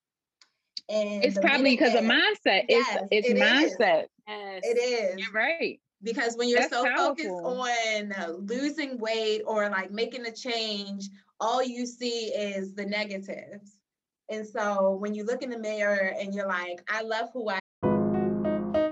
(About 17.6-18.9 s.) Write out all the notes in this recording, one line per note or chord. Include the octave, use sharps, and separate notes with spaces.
G#1 G#2 F3 G#3 B4
F#4
D#4
D#4